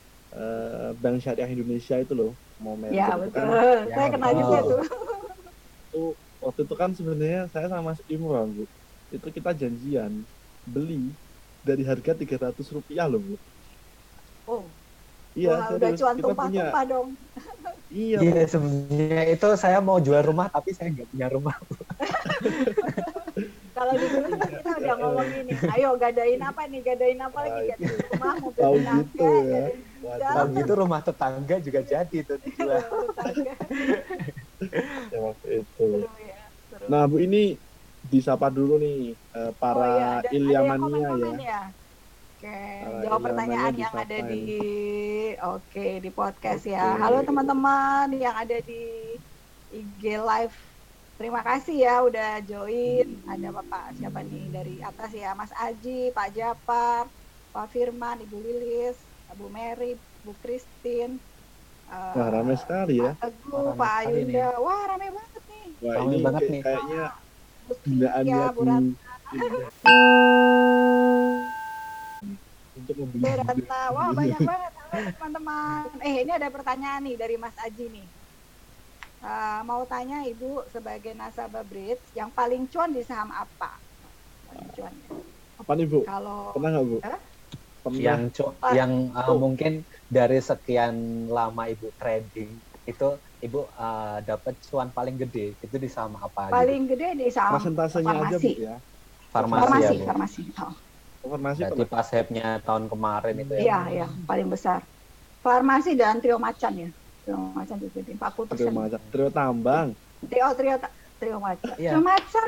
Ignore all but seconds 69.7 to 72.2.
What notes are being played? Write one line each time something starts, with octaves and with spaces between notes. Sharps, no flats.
B3 A5 G6 F7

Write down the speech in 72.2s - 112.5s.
untuk membeli. Bu Ratna. Wah, banyak banget teman-teman. Eh, ini ada pertanyaan nih dari Mas Aji nih. Eh, mau tanya Ibu sebagai nasabah Brits yang paling cuan di saham apa? Paling cuan ya. Apa nih bu? Kalau Pernah nggak bu? Hah? Pernah. Yang cu- Pak. yang uh, Oh. mungkin dari sekian lama ibu trading itu ibu uh, dapat cuan paling gede itu di saham apa? gitu? paling gede di saham Persentasenya aja bu farmasi. ya. farmasi, farmasi, ya bu. farmasi. Oh, Farmasi Berarti pas hype-nya tahun kemarin itu ya. iya, iya, paling besar. Farmasi dan trio macan ya. Trio macan 40 Trio Macan, Trio Tambang. Trio trio trio macan. Iya, Trio macan.